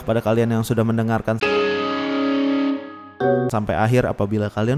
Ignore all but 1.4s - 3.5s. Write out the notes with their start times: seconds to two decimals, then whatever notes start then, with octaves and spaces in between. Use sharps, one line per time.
1.43 G2 C#4 D#4 G#4 D#7 E7
3.20 C3 B3 F#4 G4 C#5